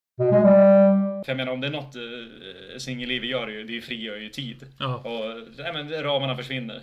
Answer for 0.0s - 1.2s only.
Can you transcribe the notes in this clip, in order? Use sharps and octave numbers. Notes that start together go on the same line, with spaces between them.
B2
G#3
G3